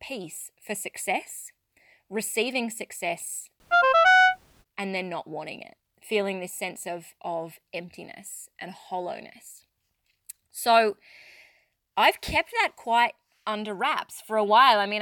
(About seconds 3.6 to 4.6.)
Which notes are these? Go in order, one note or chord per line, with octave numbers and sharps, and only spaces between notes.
F5
C5
E5
F#5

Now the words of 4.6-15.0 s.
and then not wanting it feeling this sense of, of emptiness and hollowness. So I've kept that quite under wraps for a while. I mean,